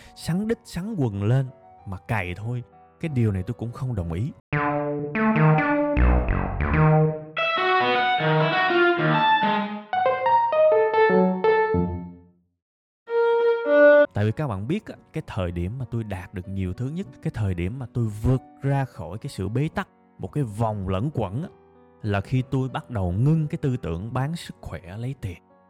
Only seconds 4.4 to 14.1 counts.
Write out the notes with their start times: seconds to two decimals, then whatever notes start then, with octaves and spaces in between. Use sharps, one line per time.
4.53 D3
5.15 A3
5.36 D#3
5.58 D4
5.97 B1
6.28 F#1
6.60 D2
6.73 D#3
7.38 E5
7.57 F#4
7.80 B3
7.95 F#5
8.20 D#3
8.40 E4
8.53 F#4
8.70 F4
8.99 D#2
9.15 A5
9.43 G#3
9.93 F#5
10.06 C5
10.26 A#5
10.52 D#5
10.72 A4
10.94 A4
11.10 F#3
11.44 A4
11.74 F2
13.08 A#4
13.66 D4